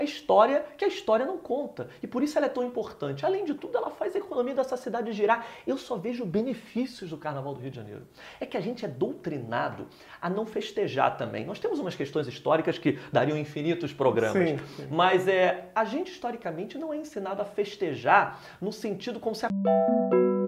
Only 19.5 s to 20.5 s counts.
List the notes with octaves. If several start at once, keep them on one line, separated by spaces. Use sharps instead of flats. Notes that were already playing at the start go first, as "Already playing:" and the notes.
Already playing: G3
B4 E5 G5
A3 B3
G3
F#3 F#4 B4
G3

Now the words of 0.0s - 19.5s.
história que a história não conta. E por isso ela é tão importante. Além de tudo, ela faz a economia dessa cidade girar. Eu só vejo benefícios do Carnaval do Rio de Janeiro. É que a gente é doutrinado a não festejar também. Nós temos umas questões históricas que dariam infinitos programas. Sim, sim. Mas é, a gente, historicamente, não é ensinado a festejar no sentido como se a